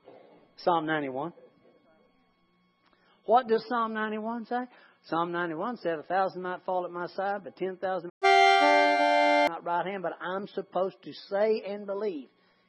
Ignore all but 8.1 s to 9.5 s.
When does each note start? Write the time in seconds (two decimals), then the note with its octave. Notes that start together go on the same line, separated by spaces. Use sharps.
8.23 G4 F5 G5
8.61 D4
8.99 D4